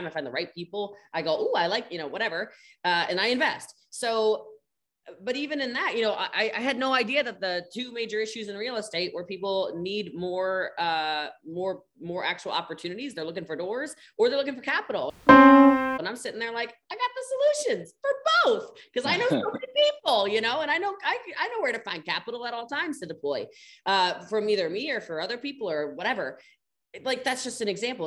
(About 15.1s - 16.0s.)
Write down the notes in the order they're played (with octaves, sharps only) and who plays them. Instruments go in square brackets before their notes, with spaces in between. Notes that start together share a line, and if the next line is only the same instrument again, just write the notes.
[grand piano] C4 C5 [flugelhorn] C#4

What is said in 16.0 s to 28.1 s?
And I'm sitting there like, I got the solutions for both because I know so many people, you know, and I know I, I know where to find capital at all times to deploy uh, from either me or for other people or whatever like that's just an example.